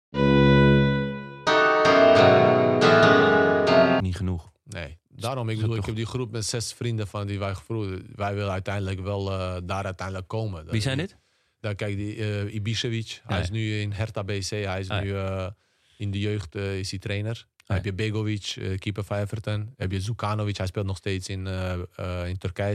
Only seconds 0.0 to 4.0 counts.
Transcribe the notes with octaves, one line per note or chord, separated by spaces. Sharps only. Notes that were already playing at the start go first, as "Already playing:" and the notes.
C#2 B4
D#4 F#4 G4 A4
F#2 B3 E4 G4 C5 A#5
G#2 B2 D#3 F#3
A2 E3 B3 F4 D#5 E5
F#2 G#3 B3 G4
C3 F3 F#3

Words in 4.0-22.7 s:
niet genoeg. Nee, daarom, ik bedoel, ik heb die groep met zes vrienden van die wij gevoerd. Wij willen uiteindelijk wel eh, daar uiteindelijk komen. Wie zijn dit? Daar kijk, die eh Ibišević. Hij is nu in Hertha BC. Hij is Ah, nu eh, in de jeugd is hij trainer. Dan heb je Begovic, eh, keeper van Everton. Heb je Zukanovic, hij speelt nog steeds in, eh, eh, in Turkije.